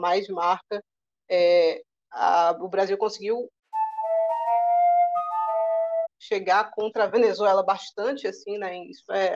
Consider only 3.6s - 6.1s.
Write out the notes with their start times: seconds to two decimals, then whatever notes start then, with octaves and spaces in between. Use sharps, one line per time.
3.73 A5
3.90 A5
4.03 E5
4.29 A#5
4.46 F5
5.15 D#6
5.31 A5
5.47 E5